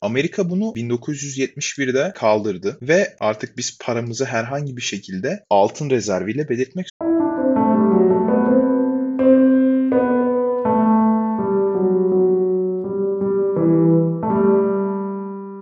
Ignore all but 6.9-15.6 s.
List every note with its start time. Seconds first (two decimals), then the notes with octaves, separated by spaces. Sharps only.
7.01 E4
7.20 D4
7.38 C4
7.56 A3
7.74 G3
7.92 F#3
8.10 A3
8.28 B3
8.46 C4
9.19 C4
9.92 B3
10.65 A3
11.38 G3
11.75 F#3
12.12 F#3
12.84 G3
13.21 G3
13.56 E3
14.23 A3
14.30 G3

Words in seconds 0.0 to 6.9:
Amerika bunu 19 1971'de kaldırdı ve artık biz paramızı herhangi bir şekilde altın rezerviyle belirtmek